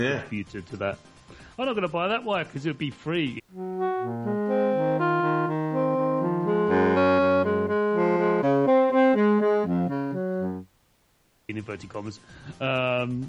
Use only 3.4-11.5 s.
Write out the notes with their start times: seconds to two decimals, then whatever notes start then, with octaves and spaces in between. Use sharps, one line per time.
3.49 F#3
3.74 F#4
3.98 A#2
4.23 G#3
4.48 C4
4.73 D#3
4.96 F4
5.21 D#3
5.45 D#3
5.71 C4
5.95 D#3
6.20 F3
6.44 G#3
6.69 F#2
6.94 C#4
7.17 F#2
7.43 G#3
7.67 G#3
7.91 F3
8.16 G#3
8.41 C#3
8.66 C4
8.90 C4
9.14 G#3
9.39 G#3
9.64 F2
9.88 C#3
10.13 F#3
10.37 F#2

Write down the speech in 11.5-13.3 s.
in inverted commas um,